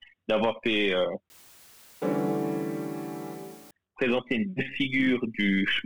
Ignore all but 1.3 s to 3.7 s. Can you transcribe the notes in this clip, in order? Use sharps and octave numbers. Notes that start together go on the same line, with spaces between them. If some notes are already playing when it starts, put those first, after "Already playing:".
D3 E3 G3 A3 C#4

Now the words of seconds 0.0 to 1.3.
d'avoir fait euh,